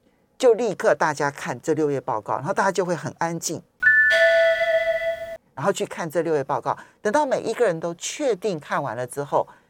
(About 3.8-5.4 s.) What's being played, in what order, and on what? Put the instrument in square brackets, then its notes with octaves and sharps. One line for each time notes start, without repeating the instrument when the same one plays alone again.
[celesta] F#6 A6
[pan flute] E5